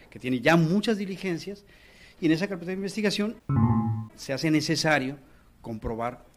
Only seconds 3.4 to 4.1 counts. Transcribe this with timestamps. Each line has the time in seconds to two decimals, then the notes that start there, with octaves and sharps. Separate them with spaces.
3.49 C#3
3.56 A2
3.63 A#2
3.70 A2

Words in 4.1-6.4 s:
se hace necesario comprobar